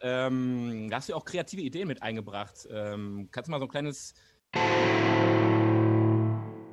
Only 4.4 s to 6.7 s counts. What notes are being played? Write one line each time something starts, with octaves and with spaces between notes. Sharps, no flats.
A2 A3 F#4 C5 A5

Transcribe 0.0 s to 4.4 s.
Ähm, da hast du auch kreative Ideen mit eingebracht. Ähm, kannst du mal so ein kleines